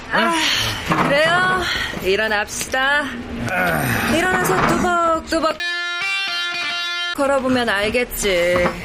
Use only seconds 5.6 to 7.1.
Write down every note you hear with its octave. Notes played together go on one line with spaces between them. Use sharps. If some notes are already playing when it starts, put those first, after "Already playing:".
Already playing: F4
G4
F4
F4
D4
F4